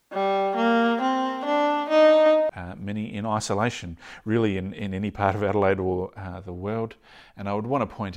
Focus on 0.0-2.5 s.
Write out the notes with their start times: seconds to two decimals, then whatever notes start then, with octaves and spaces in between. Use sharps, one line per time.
0.13 G3
0.57 A#3
1.01 C4
1.45 D4
1.89 D#4